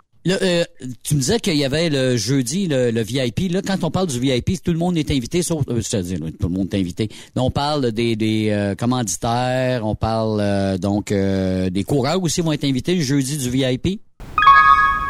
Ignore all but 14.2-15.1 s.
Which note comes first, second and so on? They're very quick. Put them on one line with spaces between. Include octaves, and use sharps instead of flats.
D#6 G#6 C#6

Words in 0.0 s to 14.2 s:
Là, euh, tu me disais qu'il y avait le jeudi le, le VIP. Là, quand on parle du VIP, tout le monde est invité, sauf euh, c'est-à-dire tout le monde est invité. Là, on parle des, des euh, commanditaires, on parle euh, donc euh, des coureurs aussi vont être invités le jeudi du VIP.